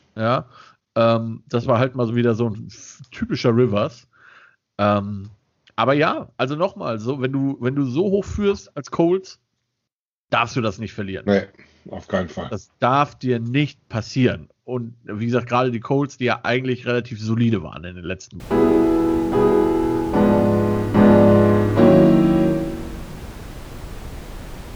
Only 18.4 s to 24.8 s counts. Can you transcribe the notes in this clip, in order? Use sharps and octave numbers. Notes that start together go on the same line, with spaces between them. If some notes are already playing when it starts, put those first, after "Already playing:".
B2 G3 B3 E4 G#4
B2 G3 B3 E4 G#4
G#2 F3 G#3 B3 D4
G#2 F3 G#3 B3 D4
D#3 F#3 A#3 C#4 E4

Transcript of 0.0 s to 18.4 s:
Ja. Ähm, das war halt mal so wieder so ein typischer Rivers. Ähm, aber ja, also nochmal, so, wenn du, wenn du so hoch führst als Colts, darfst du das nicht verlieren. Nee, auf keinen Fall. Das darf dir nicht passieren. Und wie gesagt, gerade die Colts, die ja eigentlich relativ solide waren in den letzten